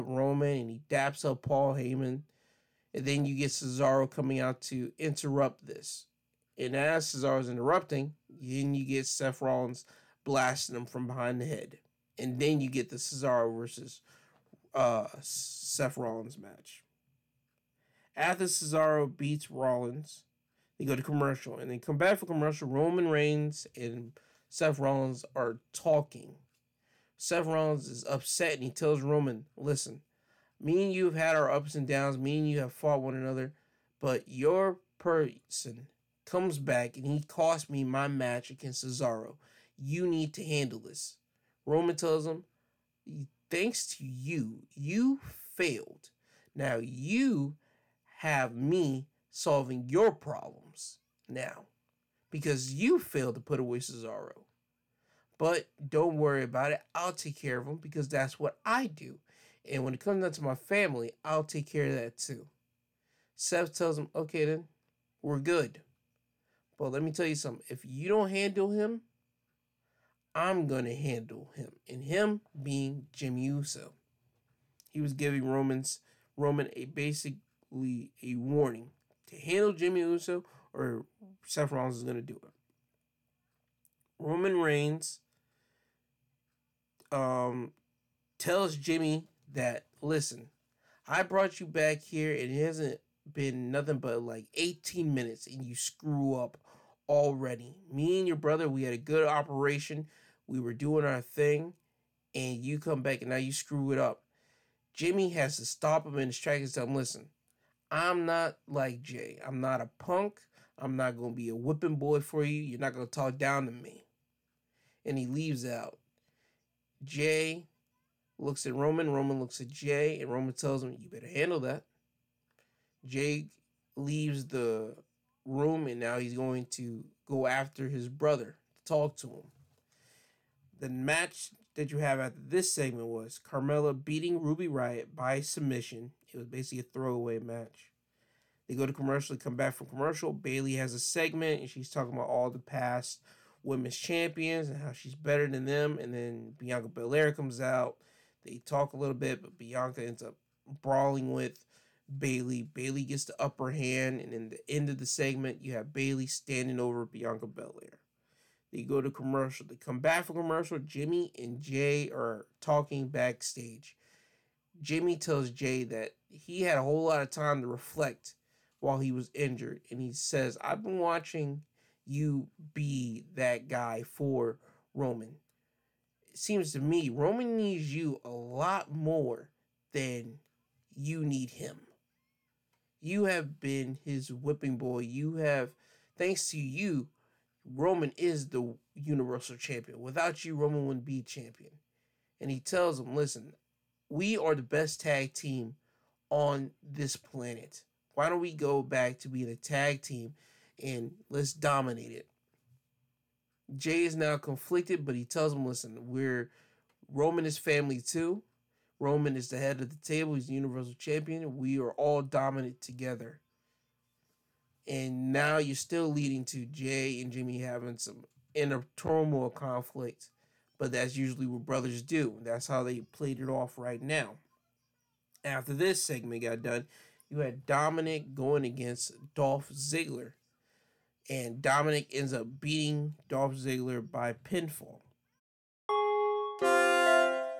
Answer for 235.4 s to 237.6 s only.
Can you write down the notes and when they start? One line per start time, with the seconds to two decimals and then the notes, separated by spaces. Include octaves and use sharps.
235.89 G#4 C#6
236.62 C4 F4 G4
237.06 E5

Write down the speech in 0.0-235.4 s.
Roman, and he daps up Paul Heyman. And then you get Cesaro coming out to interrupt this. And as Cesaro's interrupting, then you get Seth Rollins blasting him from behind the head. And then you get the Cesaro versus uh, Seth Rollins match. After Cesaro beats Rollins, they go to commercial. And they come back for commercial. Roman Reigns and Seth Rollins are talking. Seth Rollins is upset and he tells Roman, listen, me and you have had our ups and downs. Me and you have fought one another. But your person comes back and he cost me my match against Cesaro. You need to handle this. Roman tells him, thanks to you, you failed. Now you have me solving your problems now because you failed to put away Cesaro. But don't worry about it. I'll take care of him because that's what I do. And when it comes down to my family, I'll take care of that too. Seth tells him, okay, then we're good. But let me tell you something. If you don't handle him, I'm going to handle him. And him being Jimmy Uso. He was giving Romans Roman a basically a warning to handle Jimmy Uso or Seth Rollins is going to do it. Roman Reigns um, tells Jimmy that, listen, I brought you back here and it hasn't been nothing but like 18 minutes and you screw up already. Me and your brother, we had a good operation. We were doing our thing, and you come back and now you screw it up. Jimmy has to stop him in his tracks and tell him, listen, I'm not like Jey. I'm not a punk. I'm not going to be a whipping boy for you. You're not going to talk down to me. And he leaves out. Jey looks at Roman. Roman looks at Jey, and Roman tells him, You better handle that. Jey leaves the room, and now he's going to go after his brother to talk to him. The match that you have after this segment was Carmella beating Ruby Riot by submission. It was basically a throwaway match. They go to commercial, they come back from commercial. Bayley has a segment and she's talking about all the past women's champions and how she's better than them. And then Bianca Belair comes out. They talk a little bit, but Bianca ends up brawling with Bayley. Bayley gets the upper hand, and in the end of the segment, you have Bayley standing over Bianca Belair. They go to commercial. They come back from commercial. Jimmy and Jey are talking backstage. Jimmy tells Jey that he had a whole lot of time to reflect while he was injured. And he says, I've been watching you be that guy for Roman. It seems to me Roman needs you a lot more than you need him. You have been his whipping boy. You have, thanks to you, Roman is the Universal Champion. Without you, Roman wouldn't be champion. And he tells him, listen, we are the best tag team on this planet. Why don't we go back to being a tag team and let's dominate it? Jey is now conflicted, but he tells him, listen, we're Roman is family too. Roman is the head of the table. He's the Universal Champion. We are all dominant together and now you're still leading to Jey and Jimmy having some inner turmoil conflict. But that's usually what brothers do. That's how they played it off right now. After this segment got done, you had Dominic going against Dolph Ziggler. And Dominic ends up beating Dolph Ziggler by pinfall.